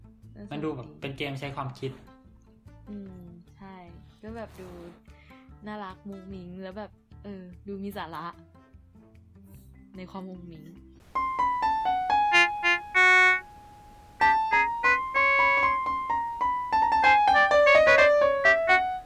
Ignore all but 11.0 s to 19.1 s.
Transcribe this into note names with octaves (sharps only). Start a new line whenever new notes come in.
C6
B5
A5
F#5
G#5
F4
F4
F#4
G4 A5
G#4 A#5
B4 C6
C#5 C6
B5
C#6
C6
C6
A#5
B5
A5
A#5
A5
C5 G#5
G5
D5
D5
C#5
D#5
B4 C#5
C5 D5
C#5
G4 E5
F#4 F#5